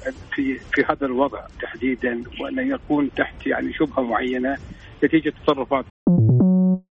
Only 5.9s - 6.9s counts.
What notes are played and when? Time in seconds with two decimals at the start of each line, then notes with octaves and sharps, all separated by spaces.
6.07 F3
6.18 A2
6.29 B2
6.40 F#3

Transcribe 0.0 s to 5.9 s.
في في هذا الوضع تحديدا وأن يكون تحت يعني شبهة معينة. نتيجة تصرفات